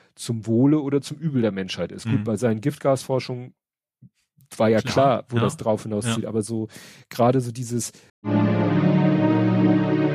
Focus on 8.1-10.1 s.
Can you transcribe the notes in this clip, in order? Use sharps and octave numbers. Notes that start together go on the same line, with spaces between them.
A2 F3 G#3 D4
D3 F#3 D#4
A#2 F#3
D3 F#3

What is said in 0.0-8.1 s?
zum Wohle oder zum Übel der Menschheit ist. Mhm. Gut, bei seinen Giftgasforschungen war ja klar, klar wo ja. das drauf hinauszieht, ja. aber so gerade so dieses,